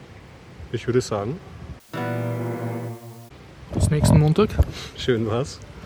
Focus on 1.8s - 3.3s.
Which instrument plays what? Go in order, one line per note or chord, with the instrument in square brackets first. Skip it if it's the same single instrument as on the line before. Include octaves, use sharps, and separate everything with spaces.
[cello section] A#2 [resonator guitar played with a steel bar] E3 G3 B3